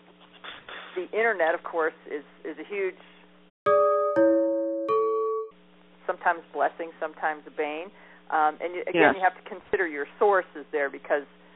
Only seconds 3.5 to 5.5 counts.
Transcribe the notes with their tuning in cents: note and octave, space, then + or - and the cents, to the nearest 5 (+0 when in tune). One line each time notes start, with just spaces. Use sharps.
G#4 +0 D5 +0 D#6 +0
E4 +0 C#5 +0
A4 +0 C#6 +35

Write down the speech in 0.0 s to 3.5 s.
the internet, of course, is is a huge